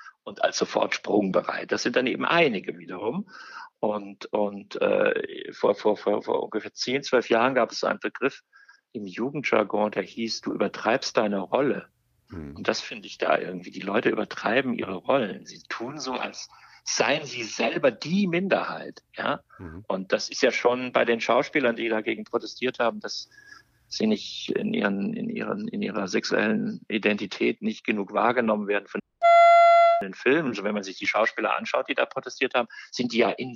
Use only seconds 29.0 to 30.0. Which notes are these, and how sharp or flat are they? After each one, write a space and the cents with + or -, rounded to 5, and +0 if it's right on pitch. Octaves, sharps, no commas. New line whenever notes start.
F5 -40